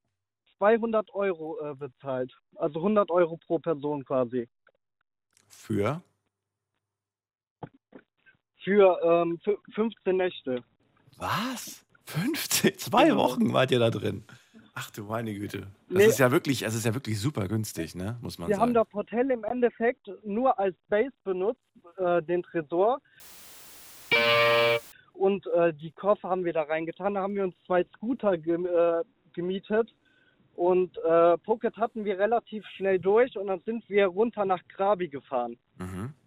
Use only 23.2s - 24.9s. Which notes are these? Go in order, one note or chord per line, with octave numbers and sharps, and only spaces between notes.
A#4 D5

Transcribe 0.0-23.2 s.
200 Euro äh, bezahlt. Also 100 Euro pro Person quasi. Für? Für ähm, 15 Nächte. Was? 15? Zwei genau. Wochen wart ihr da drin? Ach du meine Güte. Das nee. ist ja wirklich, das ist ja wirklich super günstig, ne? Muss man Wir sagen. haben das Hotel im Endeffekt nur als Base benutzt, äh, den Tresor.